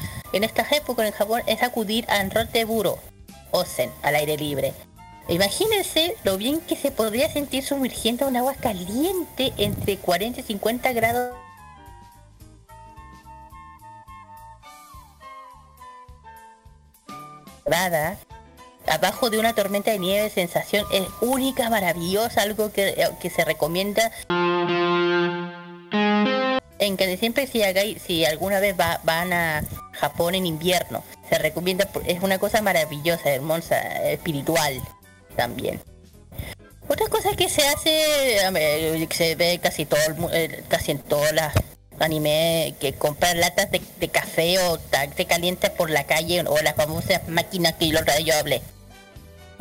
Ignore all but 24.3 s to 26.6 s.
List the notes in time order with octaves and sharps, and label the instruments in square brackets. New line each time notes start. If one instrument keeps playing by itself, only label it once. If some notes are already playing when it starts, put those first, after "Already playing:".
Already playing: [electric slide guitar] F3
F3
G#3
C4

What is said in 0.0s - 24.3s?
en estas épocas en Japón es acudir a Roteburo osen al aire libre. Imagínense lo bien que se podría sentir sumergiendo en agua caliente entre 40 y 50 grados. Abajo de una tormenta de nieve, sensación es única, maravillosa, algo que, que se recomienda